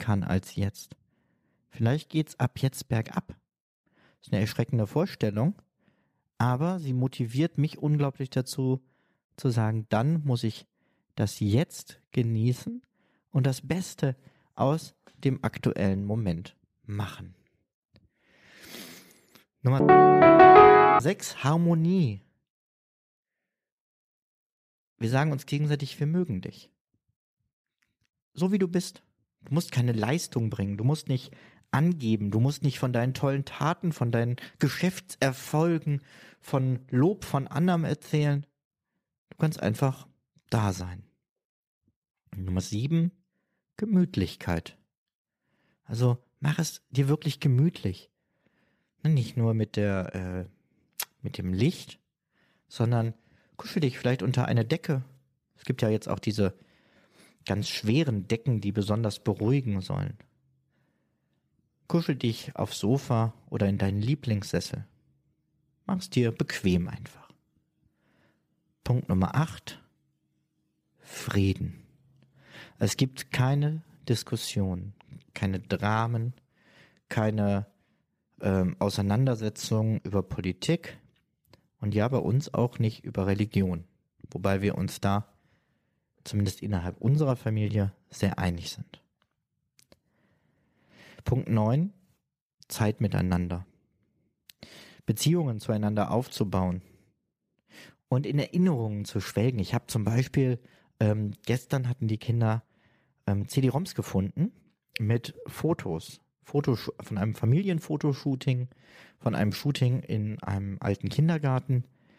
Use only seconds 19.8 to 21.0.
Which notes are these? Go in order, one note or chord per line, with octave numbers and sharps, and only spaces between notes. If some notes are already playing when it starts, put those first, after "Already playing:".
Already playing: D3 F#3 A3
F#4
E4
F#4
G#4